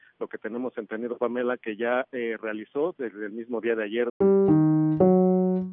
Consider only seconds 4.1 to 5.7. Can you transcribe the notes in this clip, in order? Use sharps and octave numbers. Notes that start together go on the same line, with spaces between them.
G3
D#3
F#3